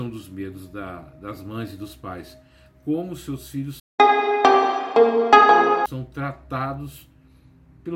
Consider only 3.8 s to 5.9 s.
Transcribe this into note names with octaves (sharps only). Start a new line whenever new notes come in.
G#4
G4
A#3
G#4
F3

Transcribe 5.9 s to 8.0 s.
são tratados pelo